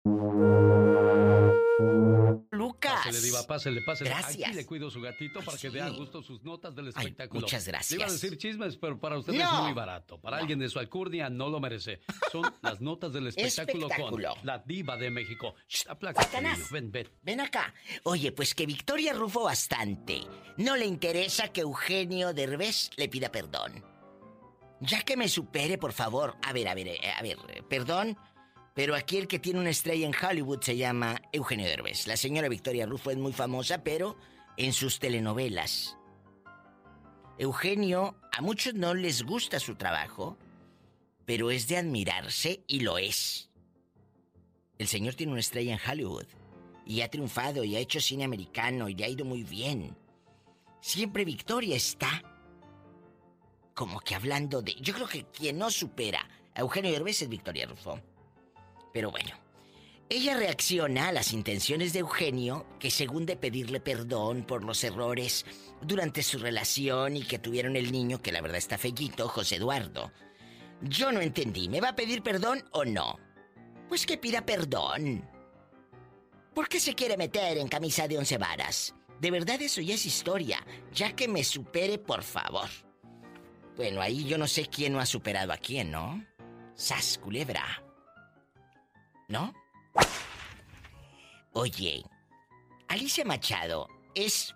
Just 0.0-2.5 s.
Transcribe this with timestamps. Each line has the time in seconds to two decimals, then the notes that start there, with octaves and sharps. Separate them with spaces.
0.05 G#2
0.38 A#4
1.79 A2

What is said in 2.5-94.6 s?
Lucas. Pásale, diva, pásale, pásale. Gracias. Aquí le cuido su gatito para que a gusto sus notas del espectáculo. muchas gracias. Le iba a decir chismes, pero para usted es muy barato. Para alguien de su alcurnia no lo merece. Son las notas del espectáculo, con la diva de México. Satanás. Ven, ven. Ven acá. Oye, pues que Victoria rufo bastante. No le interesa que Eugenio Derbez le pida perdón. Ya que me supere, por favor. A ver, a ver, eh, a ver, perdón. Pero aquí el que tiene una estrella en Hollywood se llama Eugenio Derbez. La señora Victoria Rufo es muy famosa, pero en sus telenovelas. Eugenio, a muchos no les gusta su trabajo, pero es de admirarse y lo es. El señor tiene una estrella en Hollywood y ha triunfado y ha hecho cine americano y le ha ido muy bien. Siempre Victoria está como que hablando de... Yo creo que quien no supera a Eugenio Derbez es Victoria Rufo. Pero bueno, ella reacciona a las intenciones de Eugenio, que según de pedirle perdón por los errores durante su relación y que tuvieron el niño, que la verdad está fellito, José Eduardo. Yo no entendí, ¿me va a pedir perdón o no? Pues que pida perdón. ¿Por qué se quiere meter en camisa de once varas? De verdad eso ya es historia, ya que me supere por favor. Bueno, ahí yo no sé quién no ha superado a quién, ¿no? Sas, culebra. ¿No? Oye, Alicia Machado es